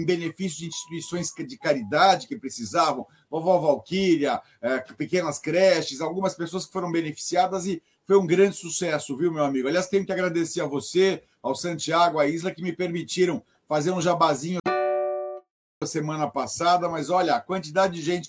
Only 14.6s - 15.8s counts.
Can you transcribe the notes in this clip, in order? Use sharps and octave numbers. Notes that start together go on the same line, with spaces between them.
F#4 D5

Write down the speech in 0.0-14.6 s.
benefício de instituições de caridade que precisavam, Vovó Valquíria, é, pequenas creches, algumas pessoas que foram beneficiadas e foi um grande sucesso, viu, meu amigo? Aliás, tenho que agradecer a você, ao Santiago, à Isla, que me permitiram fazer um jabazinho